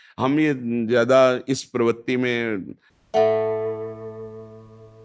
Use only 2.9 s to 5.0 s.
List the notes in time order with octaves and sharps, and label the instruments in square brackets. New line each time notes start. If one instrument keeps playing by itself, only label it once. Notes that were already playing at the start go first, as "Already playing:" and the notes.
[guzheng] A2 A3 [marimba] E5 F#5